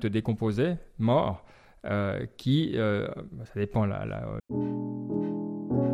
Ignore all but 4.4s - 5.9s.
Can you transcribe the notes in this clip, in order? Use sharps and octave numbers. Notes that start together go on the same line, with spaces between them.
B2 G#3 D4
E3 G#3 D4
B2 G#3 C#4